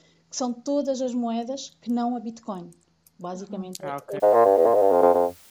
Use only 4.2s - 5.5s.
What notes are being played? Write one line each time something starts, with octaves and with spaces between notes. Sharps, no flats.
G#2
A#2
G2
E2
A#2
G#2
G2
F2
F2
F2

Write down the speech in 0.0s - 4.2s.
que são todas as moedas que não a Bitcoin. Basicamente, ah, okay.